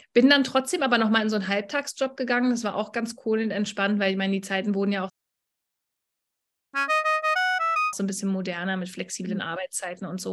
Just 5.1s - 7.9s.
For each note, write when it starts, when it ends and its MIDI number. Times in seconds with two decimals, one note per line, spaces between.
6.75 6.83 61
6.89 6.99 75
7.05 7.17 75
7.23 7.34 75
7.36 7.55 78
7.60 7.75 76
7.76 7.88 87